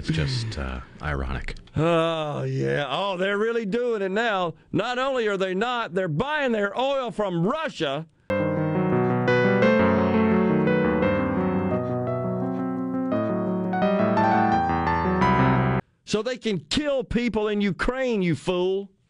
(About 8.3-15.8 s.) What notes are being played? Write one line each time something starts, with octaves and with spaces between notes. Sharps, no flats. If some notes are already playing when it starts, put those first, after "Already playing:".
Already playing: G2 C5
D#3
D#3
F#3
B2
B2
B2 B4
G3
A3 C5
F#2
F#3
A3
F#3
D#3
F#3 B4
D#2
G2 C5
C4
F#3
G2
B2 D#5
B2
B2 E5
F#3
C4
C4
C4
C4
A2 D#5
F#3
F#3
F#3
F#5
G3 D#5
A2 E5
A2 A5
G5
F#5
A2 G5
E2 G5
E2
E2 A5
F#3
C2 B5
C3
C3